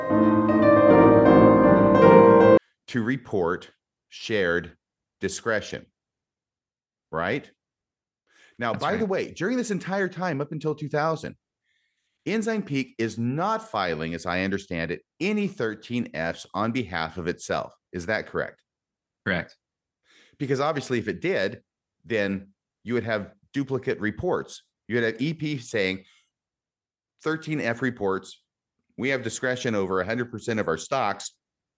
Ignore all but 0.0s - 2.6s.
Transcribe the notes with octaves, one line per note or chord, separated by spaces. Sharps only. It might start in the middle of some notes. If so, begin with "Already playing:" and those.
Already playing: C5 D#5
A2 A3 D#4
A2 A3 D#4 D#5
D5
C5
A1 A2 F#3 C4 D#4 A#4 D5
A1 A2 F#3 C4 D#4 C5
A2 G3 A#3 D4
C5
A2 G3 A#3 D4 A#4
A2 C5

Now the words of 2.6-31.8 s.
to report shared discretion. Right? Now, That's by the way, during this entire time up until 2000, Ensign Peak is not filing, as I understand it, any 13Fs on behalf of itself. Is that correct? Correct. Because obviously, if it did, then you would have duplicate reports. You would have EP saying 13F reports. We have discretion over 100% of our stocks,